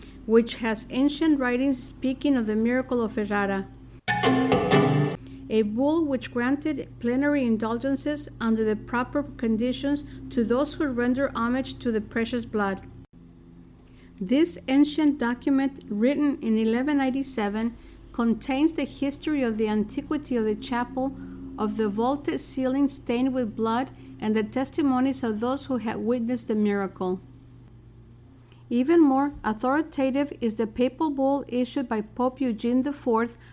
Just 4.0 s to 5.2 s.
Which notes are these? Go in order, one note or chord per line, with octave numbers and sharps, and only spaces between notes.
F#5 G#5 A5
A3 C4 F4 F#4
E2 G2
F2 D3 G3 G#3 D4 E4